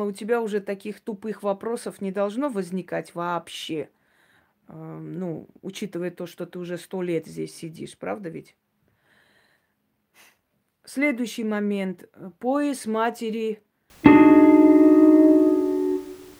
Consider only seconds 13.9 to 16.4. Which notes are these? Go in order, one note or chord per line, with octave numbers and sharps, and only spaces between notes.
D4 D#4 F#4 G#4